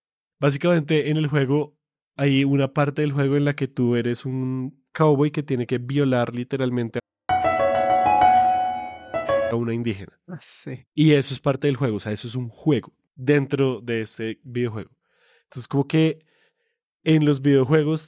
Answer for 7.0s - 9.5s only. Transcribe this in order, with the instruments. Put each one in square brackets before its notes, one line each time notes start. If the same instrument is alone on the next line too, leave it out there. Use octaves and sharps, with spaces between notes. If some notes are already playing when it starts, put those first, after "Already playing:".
[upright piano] F#5
E5
C#5
F#5
F#5
G#5
F#5
E5
C#5